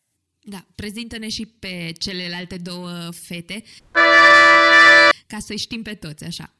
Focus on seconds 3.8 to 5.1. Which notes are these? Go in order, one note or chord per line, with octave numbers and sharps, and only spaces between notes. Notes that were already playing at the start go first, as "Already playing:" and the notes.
E4 B4 D5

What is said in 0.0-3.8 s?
Da, prezintă-ne și pe celelalte două fete,